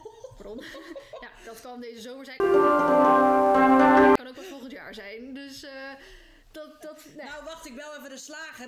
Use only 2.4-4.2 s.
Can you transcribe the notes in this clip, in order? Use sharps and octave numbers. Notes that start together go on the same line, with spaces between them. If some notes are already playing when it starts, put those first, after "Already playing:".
Already playing: F4 G4
D4
D4
C4
C4
C4
D4
G4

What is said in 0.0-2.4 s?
Pardon? ja, dat kan deze zomer zijn.